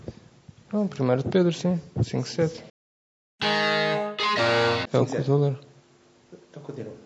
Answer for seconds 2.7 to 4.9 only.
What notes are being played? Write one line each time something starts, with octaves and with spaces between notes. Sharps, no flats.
D#3 G#3
G#4 C6
A#2 C4 D#5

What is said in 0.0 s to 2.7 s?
Não, primeiro de Pedro, sim. 5, 7.